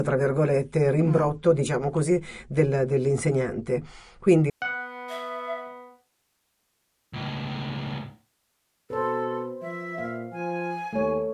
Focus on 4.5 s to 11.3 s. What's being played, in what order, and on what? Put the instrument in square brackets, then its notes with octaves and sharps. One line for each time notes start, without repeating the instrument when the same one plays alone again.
[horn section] B3 [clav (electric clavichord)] F#5
[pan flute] E5
[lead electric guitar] C#2 A2
[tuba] B2 [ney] A4 [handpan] B4 C5
[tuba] F3 [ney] E5
[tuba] A#2 [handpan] F5
[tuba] F3 [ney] G#5
[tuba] D#2 [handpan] A3 C#5